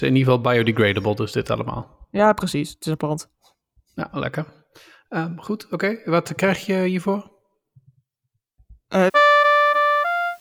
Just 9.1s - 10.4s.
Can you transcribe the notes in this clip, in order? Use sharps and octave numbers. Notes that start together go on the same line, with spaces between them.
D5
D5
D5
F5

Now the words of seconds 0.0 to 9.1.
in ieder geval biodegradable, dus dit allemaal. Ja, precies. Het is een brand. Ja, lekker. Ehm, goed, oké. Wat krijg je hiervoor? Eh,